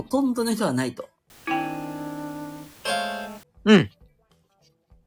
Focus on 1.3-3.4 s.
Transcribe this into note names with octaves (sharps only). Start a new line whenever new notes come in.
D#3 C4 D4 E4 G5 G#5
G#3 A3 C5 C#5 F5